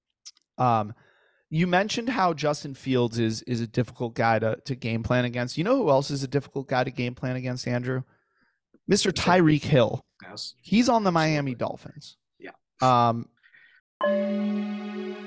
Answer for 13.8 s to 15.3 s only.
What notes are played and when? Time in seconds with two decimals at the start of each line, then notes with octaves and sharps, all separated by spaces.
14.01 G#3 F#4 G#4 D5 C6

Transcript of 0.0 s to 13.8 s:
Um, you mentioned how Justin Fields is is a difficult guy to, to game plan against. You know who else is a difficult guy to game plan against, Andrew? Mr. Tyreek Hill. Yes. He's on the Miami Dolphins. Yeah. Um,